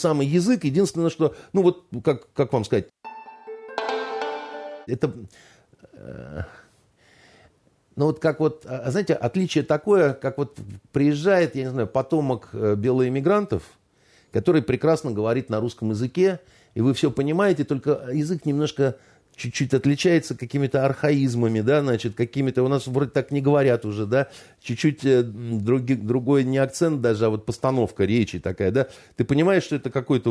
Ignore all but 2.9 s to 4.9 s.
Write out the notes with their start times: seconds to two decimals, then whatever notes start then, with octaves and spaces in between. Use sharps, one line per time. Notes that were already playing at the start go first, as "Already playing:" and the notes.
3.05 A5
3.26 G5
3.47 A4
3.68 C5
3.78 A3
3.89 C4 A4
4.11 A4
4.21 D4
4.32 G5
4.53 D5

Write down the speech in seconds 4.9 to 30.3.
это... Э, ну вот как вот, а, знаете, отличие такое, как вот приезжает, я не знаю, потомок э, белоэмигрантов, который прекрасно говорит на русском языке, и вы все понимаете, только язык немножко чуть-чуть отличается какими-то архаизмами, да, значит, какими-то, у нас вроде так не говорят уже, да, чуть-чуть э, други, другой не акцент даже, а вот постановка речи такая, да, ты понимаешь, что это какой-то